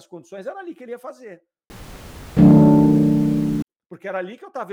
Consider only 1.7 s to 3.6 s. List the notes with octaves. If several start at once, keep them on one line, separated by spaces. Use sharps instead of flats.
D#3 F#3 A3 D4